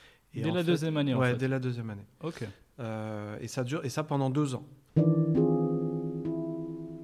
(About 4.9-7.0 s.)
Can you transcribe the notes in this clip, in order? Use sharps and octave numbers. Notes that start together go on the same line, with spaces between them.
D#3 E3 D4 D5
C4 F4 G#4
E4